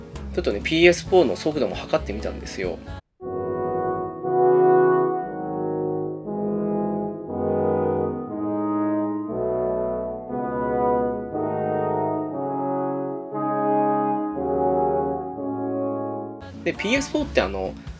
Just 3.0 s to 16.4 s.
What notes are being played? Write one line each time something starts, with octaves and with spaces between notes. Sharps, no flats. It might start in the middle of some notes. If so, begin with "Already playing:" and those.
G#1 F#2 E3 B3 F#4
C#3 E3 B3 F#4
G#1 G#2 D#3 F#3
G#1 G#2 E3 G#3
F#2 D#3 G#3 B3
A2 G#3 D#4
B1 B2 F#3 A3
C#2 B2 G#3 B3
G#2 D#3 A3 D#4 F#4
C#3 F#3 C#4 E4 G#4
C#3 G#3 D#4 G#4
D#2 C#3 F#3 C#4 G#4
A2 G#3 C#4 F#4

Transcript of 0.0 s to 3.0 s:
ちょっとね PS4 の速度も測ってみたんですよ。